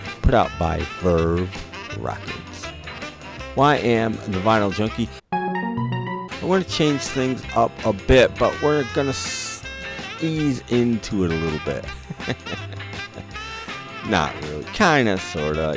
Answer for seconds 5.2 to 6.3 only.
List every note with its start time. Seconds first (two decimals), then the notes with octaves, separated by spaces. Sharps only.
5.32 F#3 G#5
5.48 F#3
5.55 A#5
5.63 A#3
5.77 B2 B5
5.92 F#3 A#5
6.07 F#3 B5